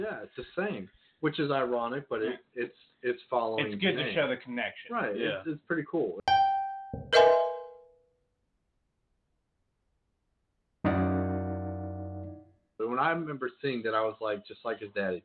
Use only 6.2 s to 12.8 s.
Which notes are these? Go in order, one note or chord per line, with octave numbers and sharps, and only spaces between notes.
G5
A#4 B4 D#5 E5 G#5 C6
F#2 D#4 E4 D5 F5 F#5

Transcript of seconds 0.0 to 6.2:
Yeah, it's the same, which is ironic, but it, it's it's following. It's good to James. show the connection. Right. Yeah. It's, it's pretty cool.